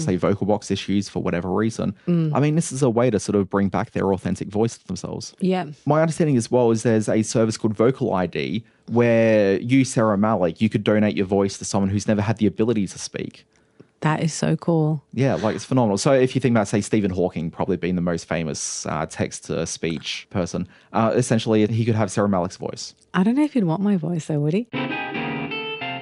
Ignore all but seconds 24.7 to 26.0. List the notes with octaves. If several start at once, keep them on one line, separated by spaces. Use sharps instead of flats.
C#3 B3 C4 E4 G4 A4
D#4 G4 G#5
D#2 C#3 A#3 B3 G4
A4
C3 F5 A5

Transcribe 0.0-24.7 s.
say, vocal box issues for whatever reason. Mm. I mean, this is a way to sort of bring back their authentic voice to themselves. Yeah. My understanding as well is there's a service called VocaliD where you, Sarah Malik, you could donate your voice to someone who's never had the ability to speak. That is so cool. Yeah, like it's phenomenal. So if you think about, say, Stephen Hawking probably being the most famous uh, text to speech person, uh, essentially he could have Sarah Malik's voice. I don't know if he'd want my voice though, would he?